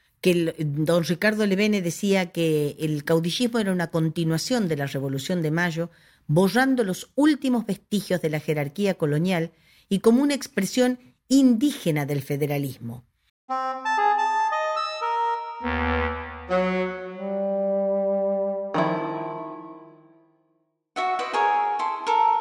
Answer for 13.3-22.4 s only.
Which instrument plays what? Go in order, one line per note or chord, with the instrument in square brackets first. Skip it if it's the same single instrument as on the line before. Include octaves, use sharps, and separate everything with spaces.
[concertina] C4
A5
G#4
A5
D#5
E6
A#4
[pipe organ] D#2 [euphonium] B3
[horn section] F#3
[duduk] G3
[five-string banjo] D#3 F3 E4
[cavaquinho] F#4 E5 F#5
E4 B4 C5 D#5
G#4 A#4 C#5
E4 A4 C6
A4 A#4